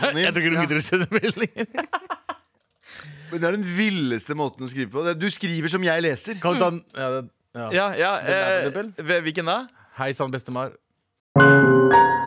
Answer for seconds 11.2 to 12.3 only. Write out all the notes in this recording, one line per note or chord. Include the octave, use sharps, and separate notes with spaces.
C#3 C6 F#6
C3
A#5 G#6